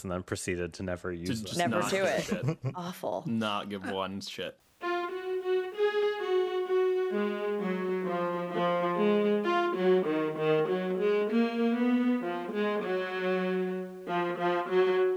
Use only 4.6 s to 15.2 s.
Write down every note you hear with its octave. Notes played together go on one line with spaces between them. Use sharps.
F4
F#4
F#4
G#4
F#4
F#4
G#3
F#3
F3
F3
G#3
F4
F#3
D#3
D#3
F#3
G#3
A#3
B3
F3
G#3
F#3
F3
F3
F#3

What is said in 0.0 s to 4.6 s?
and then proceeded to never use it. Never do it. Awful. Not give one shit.